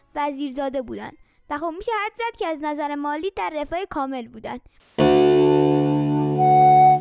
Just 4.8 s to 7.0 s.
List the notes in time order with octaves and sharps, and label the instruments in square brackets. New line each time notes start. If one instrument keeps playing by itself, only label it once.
[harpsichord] D2
[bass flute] D4
F#5